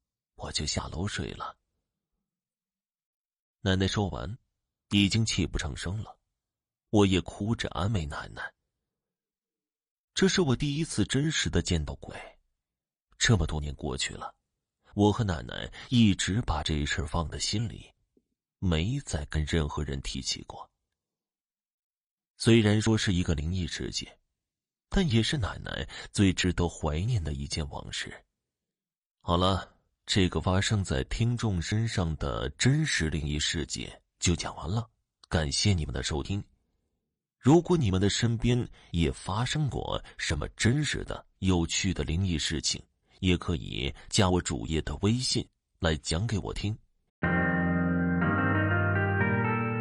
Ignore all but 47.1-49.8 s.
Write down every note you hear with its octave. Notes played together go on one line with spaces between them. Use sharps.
F2 D#3 G3 C4
G2 D#3 G3 A#3
C4
D#4
F4
G4
A#2 G3 A#4
A4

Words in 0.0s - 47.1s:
我就下楼睡了。奶奶说完，已经泣不成声了，我也哭着安慰奶奶。这是我第一次真实的见到鬼，这么多年过去了，我和奶奶一直把这事放在心里。没再跟任何人提起过。虽然说是一个灵异事件，但也是奶奶最值得怀念的一件往事。好了，这个发生在听众身上的真实灵异事件就讲完了，感谢你们的收听。如果你们的身边也发生过什么真实的、有趣的灵异事情，也可以加我主页的微信来讲给我听。